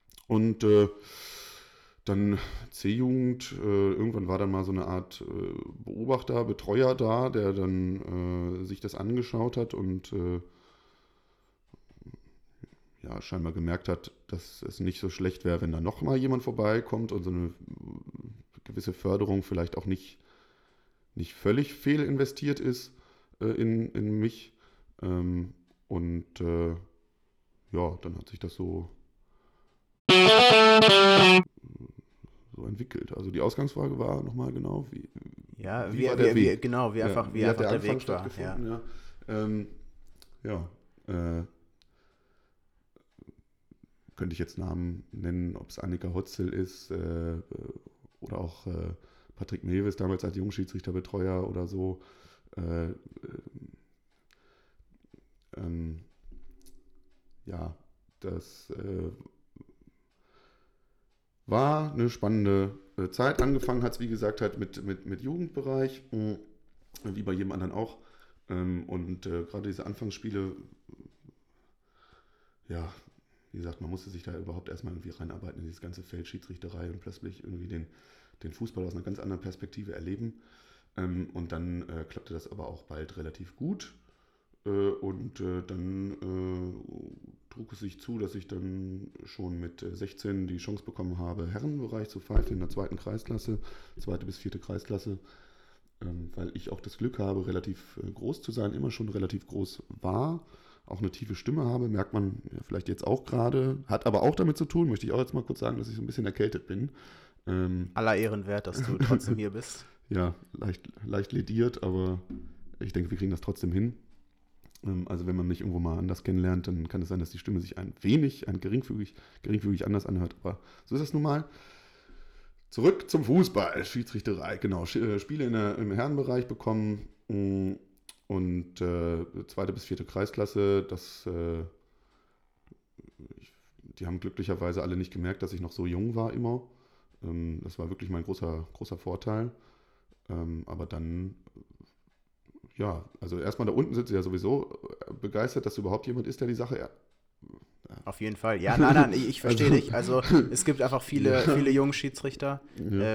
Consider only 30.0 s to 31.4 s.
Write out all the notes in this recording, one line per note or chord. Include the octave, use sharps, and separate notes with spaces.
F#3
A3
B3
A3
A3
G3
E3
F#3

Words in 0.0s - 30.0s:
Und äh, dann C-Jugend, äh, irgendwann war dann mal so eine Art äh, Beobachter, Betreuer da, der dann äh, sich das angeschaut hat und ja, scheinbar gemerkt hat, dass es nicht so schlecht wäre, wenn da noch mal jemand vorbeikommt und so eine gewisse Förderung vielleicht auch nicht, nicht völlig fehlinvestiert ist äh, in, in mich. Ähm, und äh, ja, dann hat sich das so,